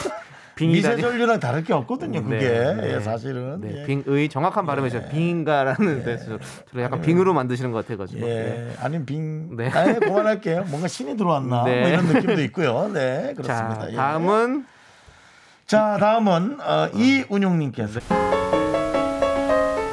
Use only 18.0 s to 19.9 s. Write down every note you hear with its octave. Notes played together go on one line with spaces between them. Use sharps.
F#2 G#4 C5
A4 C#5
D#3 A4 C#5
C#5 E5
C#4 C#5 E5
C#5 E5
C#4
C5 D#5
A4